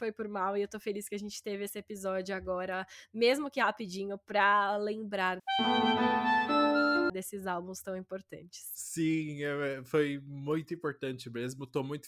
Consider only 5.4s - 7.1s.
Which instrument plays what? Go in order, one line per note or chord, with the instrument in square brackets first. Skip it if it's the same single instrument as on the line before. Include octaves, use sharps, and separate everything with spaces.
[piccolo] G5
[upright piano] A3
B3
A3
[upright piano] B3 [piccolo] A5
[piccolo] A5
[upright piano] D4 [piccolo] E6
[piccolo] F6
[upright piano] F4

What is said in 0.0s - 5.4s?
foi por mal, e eu tô feliz que a gente teve esse episódio agora, mesmo que rapidinho, pra lembrar